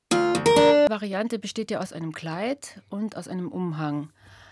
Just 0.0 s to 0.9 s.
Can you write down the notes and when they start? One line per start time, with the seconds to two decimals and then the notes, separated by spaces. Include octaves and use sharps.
0.11 D2 F4
0.35 D2
0.46 A#4
0.56 D4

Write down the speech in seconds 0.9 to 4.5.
Variante besteht ja aus einem Kleid und aus einem Umhang.